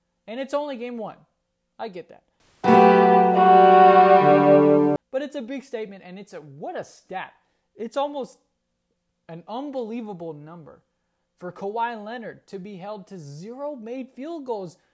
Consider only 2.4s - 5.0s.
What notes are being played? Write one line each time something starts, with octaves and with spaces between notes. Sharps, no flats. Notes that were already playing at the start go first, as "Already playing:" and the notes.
F#3 A3 B3 G4
G3 F#4
D3